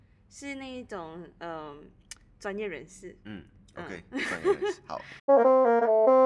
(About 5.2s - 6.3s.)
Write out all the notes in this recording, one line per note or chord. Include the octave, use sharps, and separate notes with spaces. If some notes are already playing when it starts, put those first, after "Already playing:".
C#4
A#3
C4
A#3
A#3
A3
C4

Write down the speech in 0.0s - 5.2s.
是那一种嗯、专业人士。嗯嗯，OK， 专业人士好。